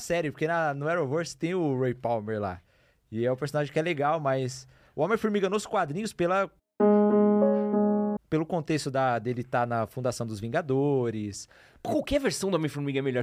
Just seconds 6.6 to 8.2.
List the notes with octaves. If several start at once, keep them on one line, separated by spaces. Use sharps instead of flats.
G#3
G#3
C#5
G#3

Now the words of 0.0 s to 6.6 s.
série, porque na, no Arrowverse tem o Ray Palmer lá. E é um personagem que é legal, mas... O Homem-Formiga nos quadrinhos, pela,